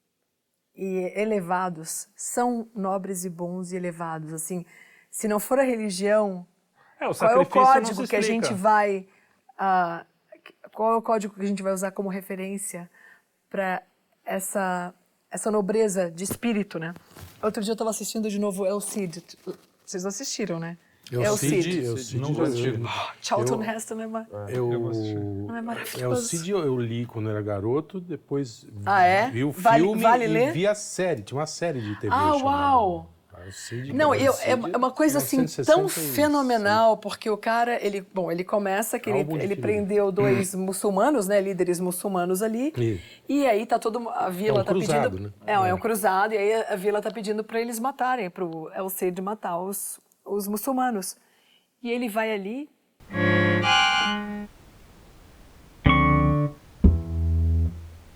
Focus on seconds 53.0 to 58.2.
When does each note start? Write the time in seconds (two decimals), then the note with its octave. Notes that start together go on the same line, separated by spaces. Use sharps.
53.12 G#2 F3 D4 C#5
53.64 G5 G#5 C6 D6 F6 F#6
54.05 G#3
55.86 C#2 D3 F3 C4 C#6
56.84 E2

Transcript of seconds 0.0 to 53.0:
e elevados são nobres e bons e elevados, assim, se não for a religião, É, o qual é o código que a gente vai ah, qual é o código que a gente vai usar como referência para essa essa nobreza de espírito, né? Outro dia eu estava assistindo de novo El Cid. Vocês assistiram, né? Eu El Cid, Cid. eu Cid, Não vou assistir. Charlton eu- Heston é, ma- Eu, não é maravilhoso. Cid eu, eu li quando era garoto, depois Ah, é? vi o Vale- filme vale e ler? vi a série. Tinha uma série de TV Ah, chamada- uau! O Não, eu, o é é uma coisa assim tão 1966. fenomenal, porque o cara, ele, bom, ele começa que ele, ele prendeu dois muçulmanos, né, líderes muçulmanos ali, E- e aí tá todo a vila É um tá cruzado, pedindo, né? é, é É. um cruzado, e aí a, vila tá pedindo para eles matarem, pro El Cid matar os, os muçulmanos. E ele vai ali,